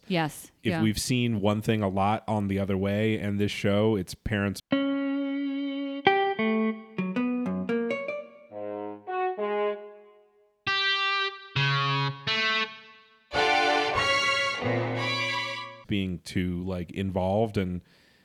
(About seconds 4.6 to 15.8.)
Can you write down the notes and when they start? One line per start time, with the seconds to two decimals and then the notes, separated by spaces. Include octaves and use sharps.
4.72 C#4
6.07 G4
6.39 A3
6.98 F#3
7.16 B3
7.46 F#2
7.69 A#3
7.91 C#5
8.08 D5
8.52 G#2
9.08 F#4
9.38 G#3
10.67 G4
11.56 C#3
12.27 A3
13.35 D4 F4 G4 A4 D5 F#5
13.95 C#5 C#6 F6 B6 C#7
14.59 G#1 A#2 B3
14.98 C#5 B5 D6